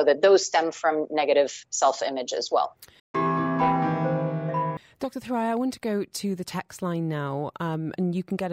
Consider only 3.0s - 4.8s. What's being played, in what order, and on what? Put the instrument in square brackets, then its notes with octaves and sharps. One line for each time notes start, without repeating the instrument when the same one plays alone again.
[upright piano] C3 E3 [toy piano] G4
[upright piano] C3 E3
[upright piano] C3 E3 [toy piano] B4 E5 G5 B5
[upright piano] D#3
[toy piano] C5
E5
B5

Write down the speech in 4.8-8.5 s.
Dr. Thoraiya, I want to go to the text line now, um, and you can get